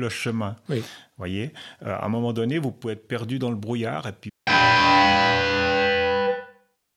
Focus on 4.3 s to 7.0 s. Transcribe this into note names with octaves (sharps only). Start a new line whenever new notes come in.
B4 G5